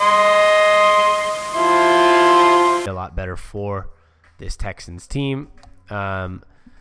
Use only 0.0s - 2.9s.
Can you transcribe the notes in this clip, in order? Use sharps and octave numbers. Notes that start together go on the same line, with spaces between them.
D#5 C6
F3 E4 C6